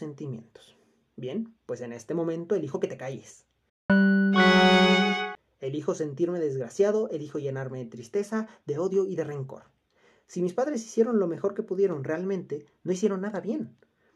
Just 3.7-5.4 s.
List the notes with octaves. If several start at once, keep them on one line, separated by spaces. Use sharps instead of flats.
G3 F#6
F#3 G#4 F#5 C#6 F#6 B6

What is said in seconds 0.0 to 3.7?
sentimientos. Bien, pues en este momento elijo que te calles.